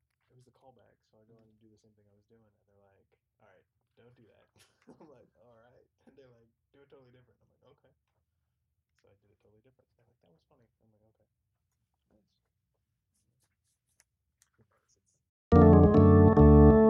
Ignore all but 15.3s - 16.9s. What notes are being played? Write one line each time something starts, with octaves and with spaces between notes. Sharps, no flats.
F2 D3 A#3
A3
G#3
G#3
F#2 D3 A3
D2 D3 A3